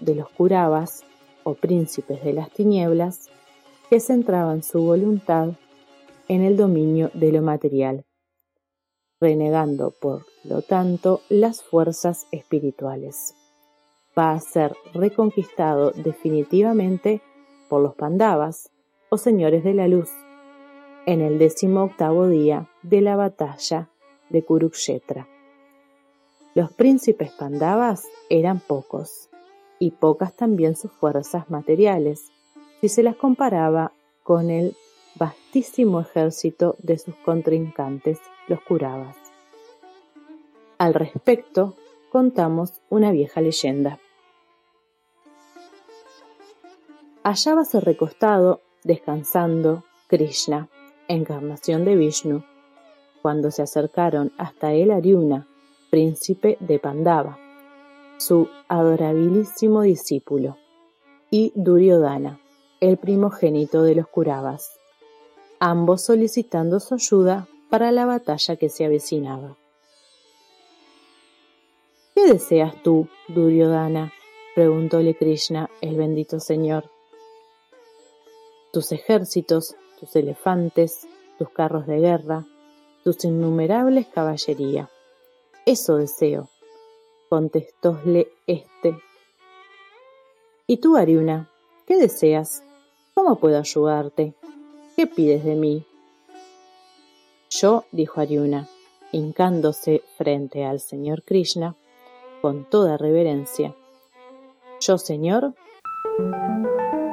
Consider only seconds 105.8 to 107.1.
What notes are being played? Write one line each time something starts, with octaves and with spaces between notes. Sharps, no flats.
E6
A4
F#3
G5
A3
B4
A5
D#4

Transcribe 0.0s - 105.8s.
de los Kuravas o príncipes de las tinieblas que centraban su voluntad en el dominio de lo material, renegando por lo tanto las fuerzas espirituales va a ser reconquistado definitivamente por los Pandavas o señores de la luz en el décimo octavo día de la batalla de Kurukshetra. Los príncipes Pandavas eran pocos y pocas también sus fuerzas materiales si se las comparaba con el vastísimo ejército de sus contrincantes, los Kuravas. Al respecto, contamos una vieja leyenda. hallábase recostado, descansando, Krishna, encarnación de Vishnu, cuando se acercaron hasta él Aryuna, príncipe de Pandava, su adorabilísimo discípulo, y Duryodhana, el primogénito de los Kuravas, ambos solicitando su ayuda para la batalla que se avecinaba. ¿Qué deseas tú, Duryodhana? preguntóle Krishna, el bendito Señor tus ejércitos, tus elefantes, tus carros de guerra, tus innumerables caballería. Eso deseo, contestóle éste. ¿Y tú, Ariuna, qué deseas? ¿Cómo puedo ayudarte? ¿Qué pides de mí? Yo, dijo Ariuna, hincándose frente al señor Krishna, con toda reverencia. Yo, señor,